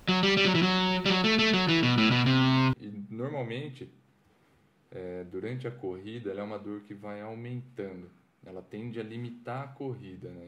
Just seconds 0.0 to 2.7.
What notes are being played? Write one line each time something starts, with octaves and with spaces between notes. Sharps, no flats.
F#3
G3
G3
F#3
E3
F#3
G3
F#3
A3
A3
F#3
E3
B2
A2
B2
C3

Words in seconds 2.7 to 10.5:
E normalmente, é, durante a corrida, ela é uma dor que vai aumentando. Ela tende a limitar a corrida, né?